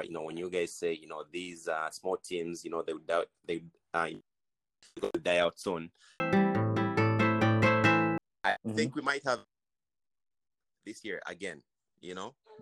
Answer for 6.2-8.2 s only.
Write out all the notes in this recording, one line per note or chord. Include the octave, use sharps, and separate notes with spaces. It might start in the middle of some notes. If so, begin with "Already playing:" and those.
Already playing: E3 A3 C4 C5 E5
G3 E4
A2
G3 E4
A2 A4 D5
A3 E4 C5 E5
A2 D5 G5
A3 E4 C5 E5
E3 C5 E5